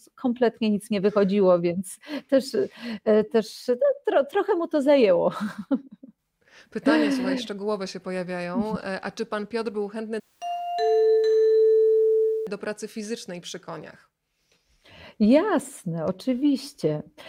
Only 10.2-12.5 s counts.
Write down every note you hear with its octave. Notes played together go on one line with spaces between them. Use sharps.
F5
A4
A4